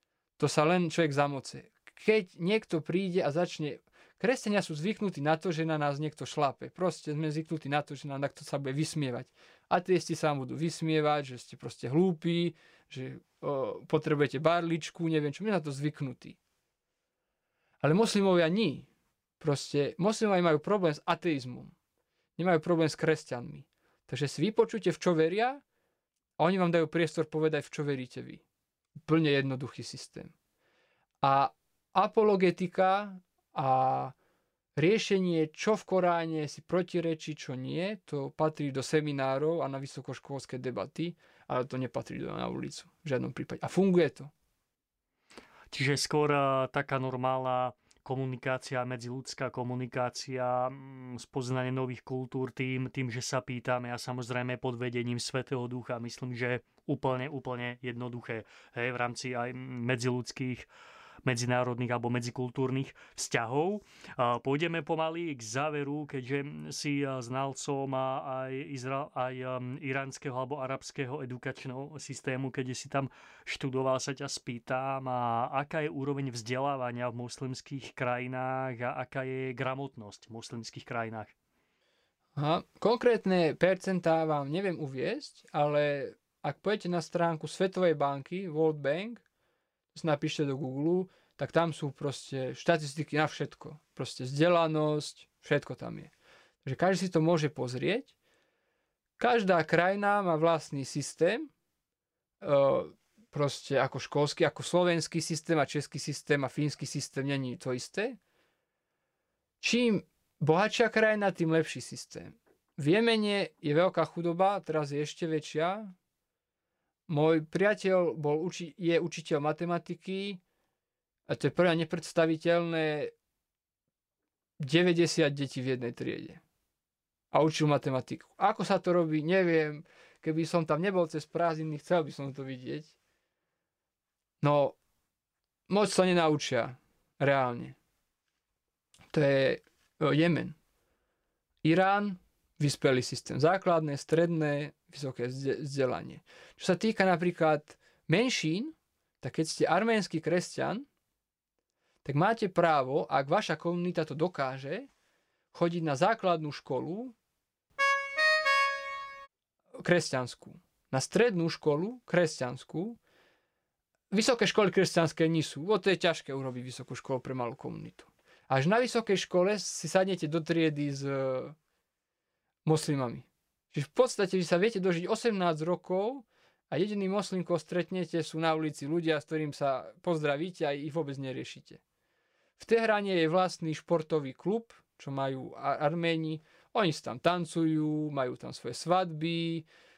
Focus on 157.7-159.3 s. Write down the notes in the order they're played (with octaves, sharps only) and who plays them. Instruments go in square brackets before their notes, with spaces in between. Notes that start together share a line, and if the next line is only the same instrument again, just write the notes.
[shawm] C#5
D#5
C#5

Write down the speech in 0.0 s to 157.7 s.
To sa len človek zamoce. Keď niekto príde a začne... Kresťania sú zvyknutí na to, že na nás niekto šlape. Proste sme zvyknutí na to, že na niekto sa bude vysmievať. Ateisti sa vám budú vysmievať, že ste proste hlúpi, že o, potrebujete barličku, neviem čo. My na to zvyknutí. Ale moslimovia nie. Proste moslimovia majú problém s ateizmom. Nemajú problém s kresťanmi. Takže si vypočujte, v čo veria a oni vám dajú priestor povedať, v čo veríte vy. Plne jednoduchý systém. A apologetika a riešenie, čo v Koráne si protirečí, čo nie, to patrí do seminárov a na vysokoškolské debaty, ale to nepatrí do na ulicu v žiadnom prípade. A funguje to. Čiže skôr eh, taká normálna komunikácia, medziludská komunikácia, mm, spoznanie nových kultúr tým, tým, že sa pýtame a samozrejme pod vedením Svetého Ducha. Myslím, že úplne, úplne jednoduché hej, v rámci aj medziludských medzinárodných alebo medzikultúrnych vzťahov. Pôjdeme pomaly k záveru, keďže si znalcom aj, Izrael, aj iránskeho alebo arabského edukačného systému, keď si tam študoval, sa ťa spýtam, a aká je úroveň vzdelávania v moslimských krajinách a aká je gramotnosť v moslimských krajinách? Aha, konkrétne percentá vám neviem uviesť, ale ak pôjdete na stránku Svetovej banky, World Bank, napíšte do Google, tak tam sú proste štatistiky na všetko. Proste vzdelanosť, všetko tam je. Takže každý si to môže pozrieť. Každá krajina má vlastný systém, e, proste ako školský, ako slovenský systém a český systém a fínsky systém není to isté. Čím bohatšia krajina, tým lepší systém. V Jemene je veľká chudoba, teraz je ešte väčšia, môj priateľ bol je učiteľ matematiky a to je prvá nepredstaviteľné 90 detí v jednej triede. A učil matematiku. Ako sa to robí, neviem. Keby som tam nebol cez prázdniny, chcel by som to vidieť. No, moc sa nenaučia. Reálne. To je Jemen. Irán, vyspelý systém. Základné, stredné, vysoké vzdelanie. Čo sa týka napríklad menšín, tak keď ste arménsky kresťan, tak máte právo, ak vaša komunita to dokáže, chodiť na základnú školu